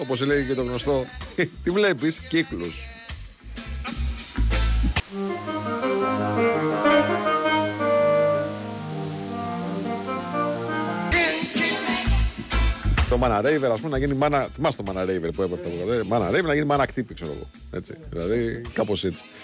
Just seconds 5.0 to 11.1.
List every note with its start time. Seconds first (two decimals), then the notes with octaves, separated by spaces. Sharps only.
5.10 G3
5.29 G#2 F4
5.46 G#2 D#4
5.65 A#3 D#4
5.82 G3 C4
6.01 G#2 C4
6.19 G#2
6.36 G#3 A#3
6.55 D#3
6.72 G#2
6.85 D4
6.90 G#2 D#4
7.08 G#3 F4
7.26 D#3 D#4
7.44 G#2 D#4
7.63 G#2
7.80 A#3 D4
7.99 D#3
8.16 G#2
8.35 G#2
8.53 A#3
8.70 D#3
8.88 G2
9.07 G2
9.24 A#3
9.43 F3
9.60 G2
9.78 G2
9.85 A#3
9.96 A#3
10.08 C4
10.15 F3
10.32 A#2 D4
10.51 A#2
10.68 G#3 D#4
10.86 F3